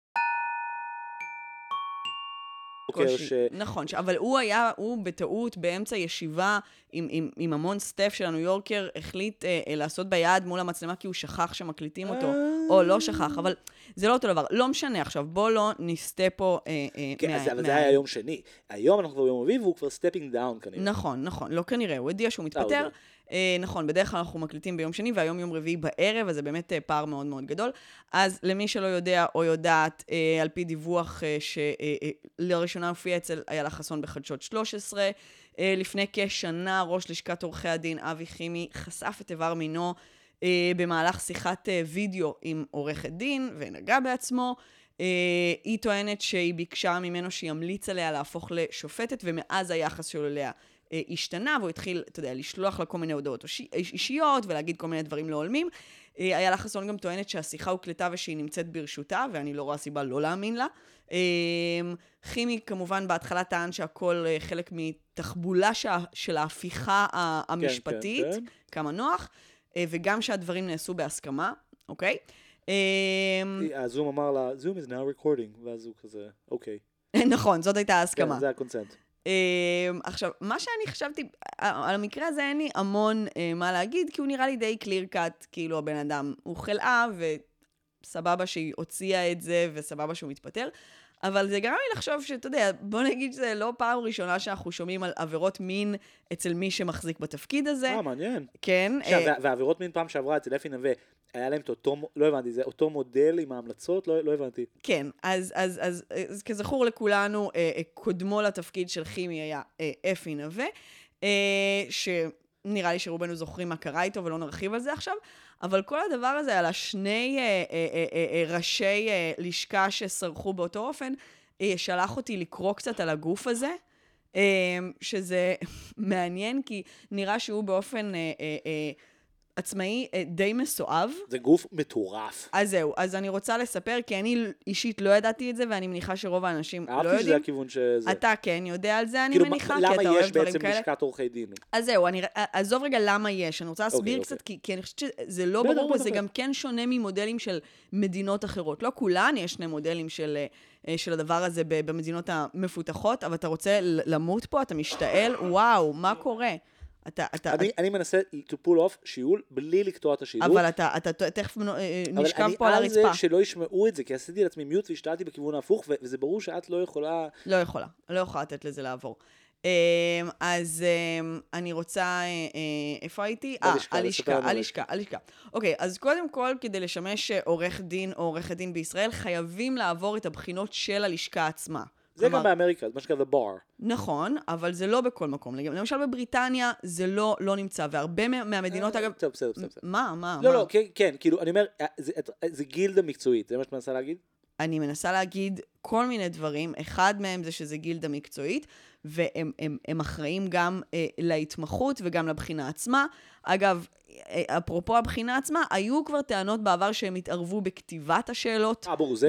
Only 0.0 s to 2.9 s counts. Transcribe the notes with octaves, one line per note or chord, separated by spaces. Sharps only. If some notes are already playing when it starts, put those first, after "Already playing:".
G#5 A#5 F#6 A6 D#7
D7
C#6
F7